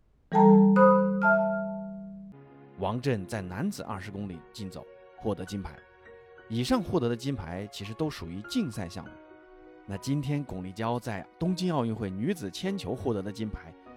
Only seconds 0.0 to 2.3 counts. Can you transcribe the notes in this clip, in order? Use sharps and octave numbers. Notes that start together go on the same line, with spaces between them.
E3 G3 A4 G5 A5 A#5
C5 B5 D#6 F#6
E5 A5 F6